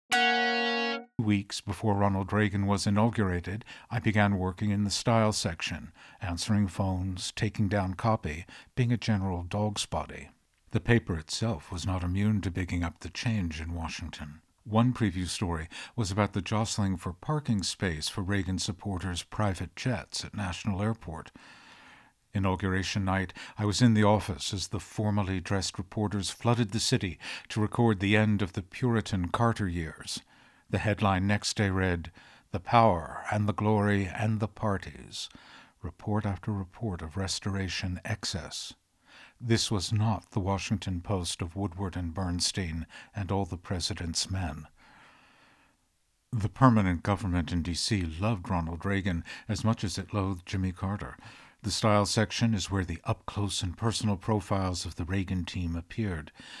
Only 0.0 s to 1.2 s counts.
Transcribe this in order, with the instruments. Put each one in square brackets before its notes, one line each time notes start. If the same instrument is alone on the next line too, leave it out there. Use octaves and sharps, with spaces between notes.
[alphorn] A#3 [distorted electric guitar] C#4 [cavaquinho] F#5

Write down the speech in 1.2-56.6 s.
weeks before Ronald Reagan was inaugurated, I began working in the style section, answering phones, taking down copy, being a general dog's body. The paper itself was not immune to bigging up the change in Washington. One preview story was about the jostling for parking space for Reagan supporters' private jets at National Airport. Inauguration night, I was in the office as the formally dressed reporters flooded the city to record the end of the Puritan Carter years. The headline next day read, The Power and the Glory and the Parties. Report after report of restoration excess. This was not the Washington Post of Woodward and Bernstein and all the president's men. The permanent government in D.C. loved Ronald Reagan as much as it loathed Jimmy Carter. The style section is where the up close and personal profiles of the Reagan team appeared.